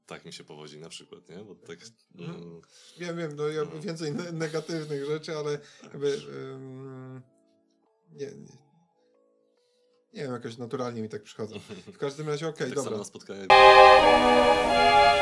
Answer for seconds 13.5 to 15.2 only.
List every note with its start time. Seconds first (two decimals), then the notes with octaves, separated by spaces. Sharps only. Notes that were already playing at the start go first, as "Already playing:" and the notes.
Already playing: G4 C5 D#5 G#5
14.02 B3 D#4 G#4 D5 G#5
14.71 G#4 D5 F5 G#5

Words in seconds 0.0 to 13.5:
tak mi się powodzi na przykład, nie? Bo tak... Mhm. Mm, wiem, wiem, no ja mm. więcej ne negatywnych rzeczy, ale jakby... Um, nie, nie, nie wiem, jakoś naturalnie mi tak przychodzą. W każdym razie, okej, okay, tak dobra. samo na spotkaniach,